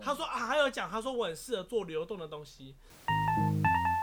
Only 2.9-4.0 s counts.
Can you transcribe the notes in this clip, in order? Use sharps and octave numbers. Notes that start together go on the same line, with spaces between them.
G#1 A#5
A5
G#2 D#3
F2 A5
A#5
A5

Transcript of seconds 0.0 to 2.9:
他说啊，还有讲，他说我很适合做流动的东西。